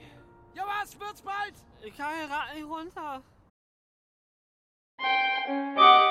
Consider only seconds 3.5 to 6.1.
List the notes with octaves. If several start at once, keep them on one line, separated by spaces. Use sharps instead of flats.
G5 C6
C#4
G4 D#5 F#5 D6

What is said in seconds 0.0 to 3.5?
Ja, was? Wird's bald? Ich kann hier gerade nicht runter.